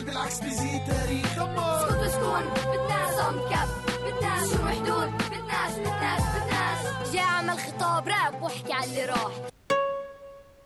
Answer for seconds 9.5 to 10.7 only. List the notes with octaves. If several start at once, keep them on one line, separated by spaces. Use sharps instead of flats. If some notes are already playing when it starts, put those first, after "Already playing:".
C#5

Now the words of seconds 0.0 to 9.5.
بالعكس بيزيد تاريخ. دمر اسكت وسكون بتناس صمت كف بدناش شو حدود بتناس بتناس بتناس جاي عمل خطاب راب واحكي على اللي راح.